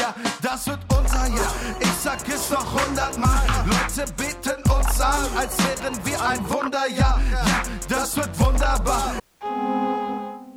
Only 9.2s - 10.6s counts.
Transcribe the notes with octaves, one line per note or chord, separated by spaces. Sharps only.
G#3 B3 C4 G#4